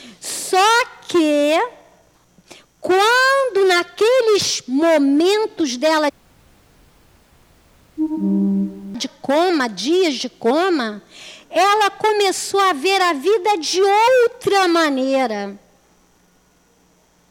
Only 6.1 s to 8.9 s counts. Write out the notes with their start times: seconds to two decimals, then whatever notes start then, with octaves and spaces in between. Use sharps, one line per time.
7.98 D#4
8.08 D#4
8.19 G3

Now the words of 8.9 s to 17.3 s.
de coma, dias de coma, ela começou a ver a vida de outra maneira.